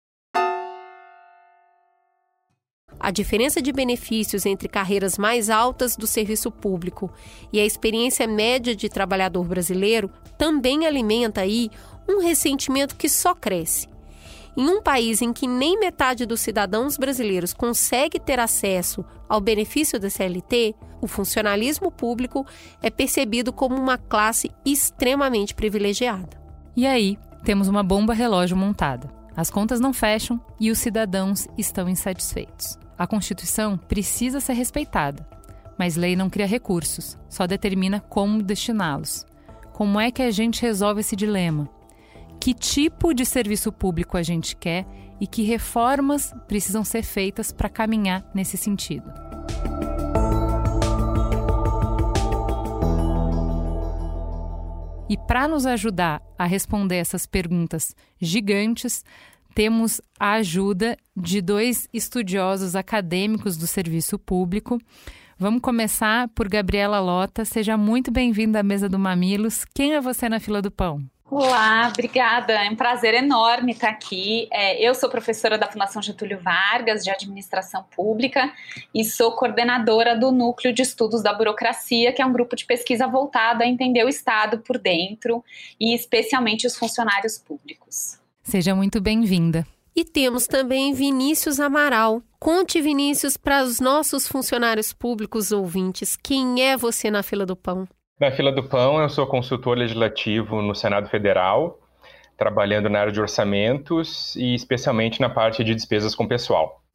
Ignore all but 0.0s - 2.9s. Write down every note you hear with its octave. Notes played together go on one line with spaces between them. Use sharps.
F#4 F5 A5 D#6